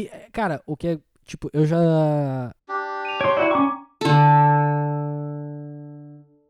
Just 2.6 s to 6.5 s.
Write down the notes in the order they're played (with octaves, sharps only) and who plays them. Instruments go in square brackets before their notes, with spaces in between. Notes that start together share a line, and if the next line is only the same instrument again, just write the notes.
[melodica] D4 G4
[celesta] D#7 F7
[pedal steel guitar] C#5 C6 [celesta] D7
[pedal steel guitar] E4 F#4 [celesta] D5
[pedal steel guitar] C#4 C#6 [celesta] G5 A#5 D6
[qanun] D3 A4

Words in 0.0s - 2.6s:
E, é, cara, o que é. Tipo, eu já.